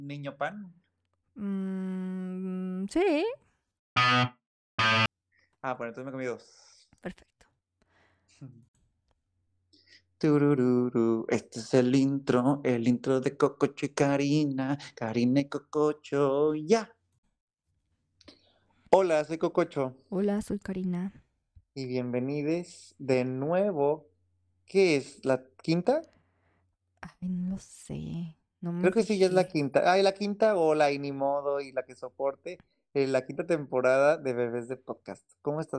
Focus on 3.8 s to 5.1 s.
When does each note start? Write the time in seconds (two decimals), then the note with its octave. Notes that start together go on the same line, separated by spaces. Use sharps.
3.97 B2
4.79 A2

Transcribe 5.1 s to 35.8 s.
Ah, bueno, entonces me comí dos. perfecto. Turururu. Este es el intro, el intro de Cococho y Karina, Karina y Cococho, ya. Hola, soy Cococho Hola, soy Karina. y bienvenidos de nuevo. ¿Qué es? ¿La quinta? Ay, no lo sé. No me Creo que sí, ya es la quinta. Ay, la quinta o la y ni modo y la que soporte. eh, la quinta temporada de Bebés de Podcast. ¿Cómo estás,